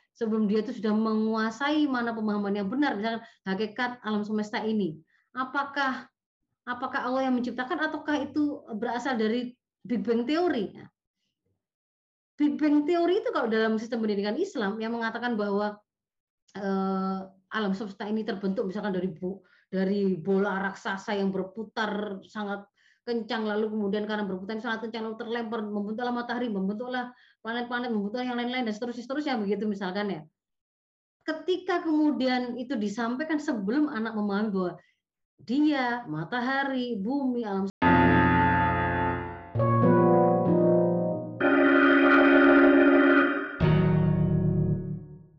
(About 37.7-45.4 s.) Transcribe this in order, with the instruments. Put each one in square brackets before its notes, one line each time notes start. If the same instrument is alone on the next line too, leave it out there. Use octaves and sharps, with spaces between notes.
[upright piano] B1 F2
[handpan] A#2 C#5
F3 G3 B3 B4
F3 D#4
[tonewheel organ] C#4 D4 F4 G4 D#5
[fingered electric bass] D1 D#3 F#3